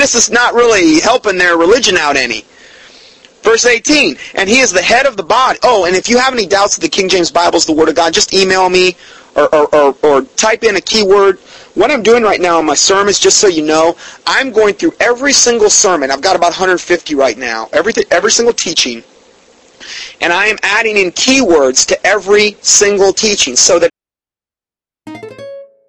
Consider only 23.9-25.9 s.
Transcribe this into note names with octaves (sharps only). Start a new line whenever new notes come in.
D#4
F5
A4
C5
C#5